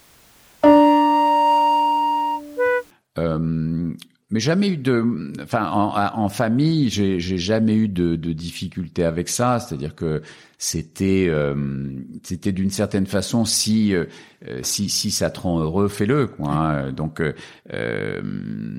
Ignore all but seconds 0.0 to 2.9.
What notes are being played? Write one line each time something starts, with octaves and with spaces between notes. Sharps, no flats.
D4 A#5
B4